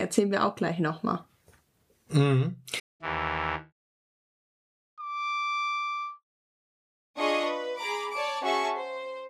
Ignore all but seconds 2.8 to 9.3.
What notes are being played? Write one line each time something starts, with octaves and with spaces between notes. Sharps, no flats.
D#2 E3
D6
D4 F4 G#4 D#5 C#6 D#6
B4
G#4 A#5 B5 D6
C#5 D5 A5 D6
C#4 F#4 G#4 E5 A5 C#6
C5